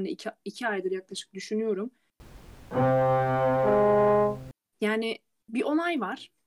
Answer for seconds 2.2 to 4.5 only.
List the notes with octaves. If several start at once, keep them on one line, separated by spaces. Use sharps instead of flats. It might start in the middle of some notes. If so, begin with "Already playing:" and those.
C3
G#3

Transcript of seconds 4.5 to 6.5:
Yani bir onay var